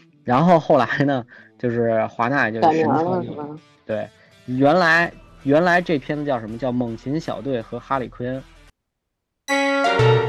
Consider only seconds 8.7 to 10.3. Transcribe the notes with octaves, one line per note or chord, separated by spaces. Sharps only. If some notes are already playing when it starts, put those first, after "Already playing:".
C#4 B6
F#2 G3 A#4 F5
B2 A4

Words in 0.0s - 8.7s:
然后后来呢，就是华纳就神创意，了是？对，原来原来这片子叫什么叫《猛禽小队和哈里奎恩》。